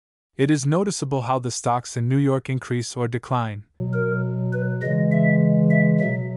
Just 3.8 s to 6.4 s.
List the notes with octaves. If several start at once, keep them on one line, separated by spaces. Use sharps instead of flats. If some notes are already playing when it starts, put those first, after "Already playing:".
Already playing: B2 F#3
A#4
B4
C#3 E3 G#3 D#5
E5
E5
B2 F#3 E5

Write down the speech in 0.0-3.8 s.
It is noticeable how the stocks in New York increase or decline,